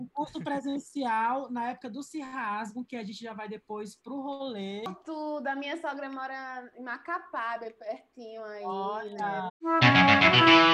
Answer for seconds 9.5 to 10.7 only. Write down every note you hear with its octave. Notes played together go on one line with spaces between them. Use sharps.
E4
B2 C#4
F#2
G#2
F#2 E4
B2 F#4
E4
E3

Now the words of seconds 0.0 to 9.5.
Um curso presencial na época do Cirrasgo, que a gente já vai depois pro rolê. Tudo. A minha sogra mora em Macapá, bem pertinho aí. Olha. Né?